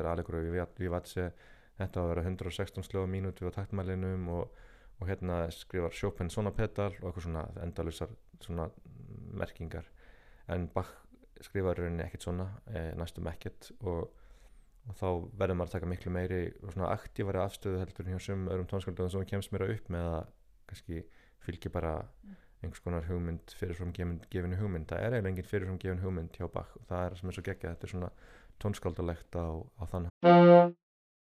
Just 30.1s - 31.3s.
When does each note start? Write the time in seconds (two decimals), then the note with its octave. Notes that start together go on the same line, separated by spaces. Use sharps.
30.25 F3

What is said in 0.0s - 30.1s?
er allegro vivace þetta á að vera 116 slöga mínúti á taktmælinum og, og hérna skrifar Chopin svona pedal og eitthvað svona endalusar svona merkingar. En Bach skrifar rauninni ekkert svona e, næstum ekkert og, og þá verður maður að taka miklu meiri og svona aktífari afstöðu heldur hjá sum öðrum tónskaldum sem kemst mér upp með að kannski fylgja bara mm einhvers konar hugmynd fyrirfram gefinu hugmynd það er eiginlega engin fyrirfram gefinu hugmynd hjá Bach og það er sem er svo geggja þetta er svona tónskaldalegt á, á þann